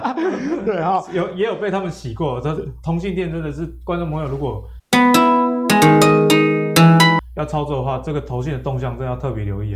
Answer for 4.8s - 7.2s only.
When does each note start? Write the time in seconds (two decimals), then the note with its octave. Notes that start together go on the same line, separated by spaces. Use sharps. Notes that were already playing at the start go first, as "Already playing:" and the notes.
4.93 B3
5.14 E4
5.70 G#3
5.82 D#3
6.01 D#5
6.30 D#4
6.76 E3
7.00 B5